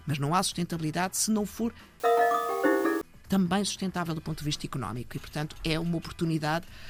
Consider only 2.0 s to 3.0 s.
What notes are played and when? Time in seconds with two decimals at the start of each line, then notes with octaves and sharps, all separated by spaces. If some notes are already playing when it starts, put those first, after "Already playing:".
2.04 A#4 E5 F5 B5 D#6
2.17 D#5 F5 A#5
2.31 D6 D#6
2.49 G4 G5
2.64 D#4 E4 G4 C5
2.84 E4 G#4 A4 D5